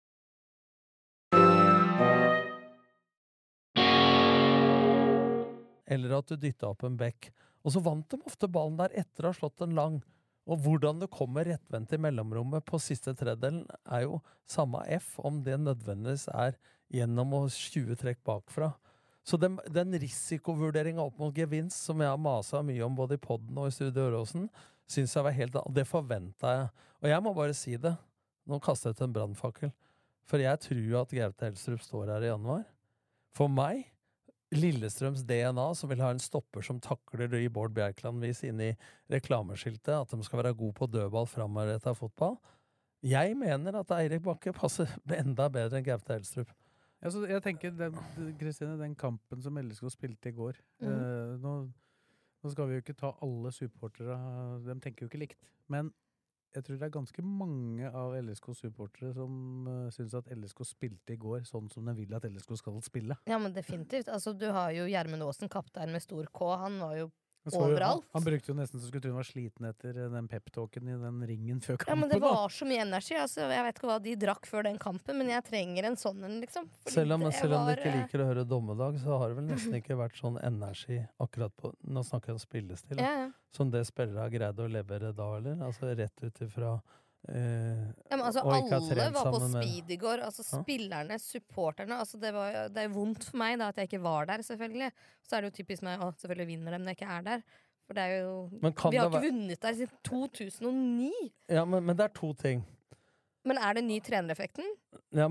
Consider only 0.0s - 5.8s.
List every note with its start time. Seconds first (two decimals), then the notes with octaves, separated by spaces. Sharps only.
1.32 G2 F3 G3 E6
1.98 B2 D#5
3.77 C#3 A#3 F#4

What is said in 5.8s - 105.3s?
eller at du dytta opp en bekk. Og så vant de ofte ballen der etter å ha slått en lang. Og hvordan du kommer rettvendt i mellomrommet på siste tredelen, er jo samme F, om det nødvendigvis er gjennom å 20 trekk bakfra. Så den, den risikovurderinga opp mot gevinst, som jeg har masa mye om både i poden og i Studio Øråsen, syns jeg var helt det forventa jeg. Og jeg må bare si det. Nå kaster jeg ut en brannfakkel. For jeg tror at Gaute Helstrup står her i januar. For meg, Lillestrøms DNA, som vil ha en stopper som takler i Bård Bjerkland-vis inn i reklameskiltet, at de skal være gode på dødball framoverretta fotball Jeg mener at Eirik Bakke passer enda bedre enn Gaute Elstrup. Altså, jeg tenker, den, Kristine, den kampen som LSK spilte i går mm. eh, nå, nå, skal vi jo ikke ta alle supportere, de tenker jo ikke likt. Men jeg tror det er ganske mange av LSK-supportere som uh, syns at LSK spilte i går sånn som de vil at LSK skal spille. Ja, men definitivt. Altså, du har jo Gjermund Aasen, kaptein med stor K. Han var jo overalt. Han, han, brukte jo nesten så skulle tro hun var sliten etter eh, den peptalken i den ringen før kampen. Ja, men Det var så mye energi. Altså, jeg vet ikke hva de drakk før den kampen, men jeg trenger en sånn en, liksom. Selv om, selv om var, du ikke liker å høre dommedag, så har det vel nesten ikke vært sånn energi akkurat på Nå snakker jeg om spillestil. Ja, ja. Som det spillere har greid å levere da, eller? Altså rett ut ifra Eh, ja, men altså, alle var på speed i går. Altså, spillerne, supporterne. Altså, det, var, det er vondt for meg da, at jeg ikke var der, selvfølgelig. Så er det jo typisk meg å selvfølgelig vinner dem når jeg ikke er der. For det er jo Vi har ikke vunnet der siden 2009! Ja, men, men, det er to ting. Men er det ny trenereffekten? Ja,